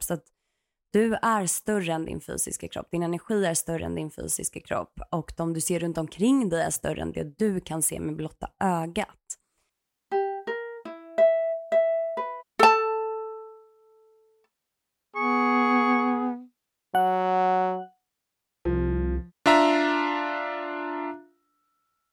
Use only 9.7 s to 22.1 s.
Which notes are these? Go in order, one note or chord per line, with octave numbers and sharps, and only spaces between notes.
G4
A#4
E4
E5
E5
B4
A4 A5
B3 G#4 C#6
F#3 F#5
C2 F3
D4 F4 E5 A#5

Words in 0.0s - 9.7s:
Så att du är större än din fysiska kropp. Din energi är större än din fysiska kropp och de du ser runt omkring dig är större än det du kan se med blotta ögat.